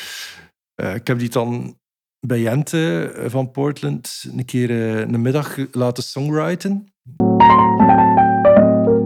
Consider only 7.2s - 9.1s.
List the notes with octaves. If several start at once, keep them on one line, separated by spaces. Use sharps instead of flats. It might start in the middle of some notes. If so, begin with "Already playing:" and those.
Already playing: A2 F#3 C4
A#5
C6
A#5
A2 F#3 C4 A5
G5
A5
G5
D5
A2 F#3 C4 D#5
A#4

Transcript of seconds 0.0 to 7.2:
ik heb die dan bij Jente van Portland een keer een middag laten songwriten.